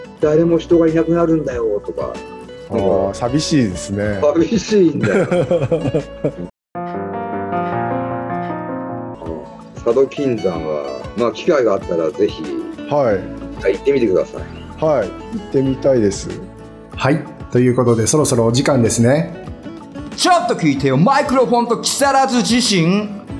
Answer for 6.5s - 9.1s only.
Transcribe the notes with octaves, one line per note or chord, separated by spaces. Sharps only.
F3
G2
A#3
G2
F3
A#2
C4
A#2
F3
D#4
C4
A#2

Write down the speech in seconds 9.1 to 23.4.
佐渡金山はまあ機会があったらぜひ。はい。行ってみてください。はい行ってみたいです。はい。ということで、そろそろお時間ですね。ちょっと聞いてよマイクロフォンと木更津自身